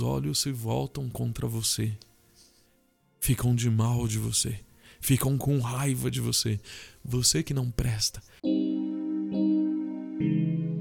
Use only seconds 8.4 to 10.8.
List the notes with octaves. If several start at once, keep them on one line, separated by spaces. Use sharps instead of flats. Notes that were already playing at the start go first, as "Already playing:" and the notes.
G3 C4 D#4
G3 C4 D#4
C#3 E3 G#3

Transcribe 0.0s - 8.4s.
olhos se voltam contra você, ficam de mal de você, ficam com raiva de você, você que não presta